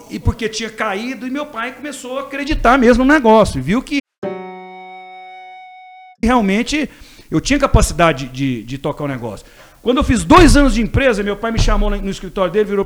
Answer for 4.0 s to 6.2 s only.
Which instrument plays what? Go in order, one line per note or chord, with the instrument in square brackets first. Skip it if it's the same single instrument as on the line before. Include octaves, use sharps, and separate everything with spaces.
[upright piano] F#3 [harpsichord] G3 [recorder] F#5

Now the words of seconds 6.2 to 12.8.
realmente eu tinha capacidade de, de tocar o negócio. Quando eu fiz dois anos de empresa, meu pai me chamou no escritório dele, virou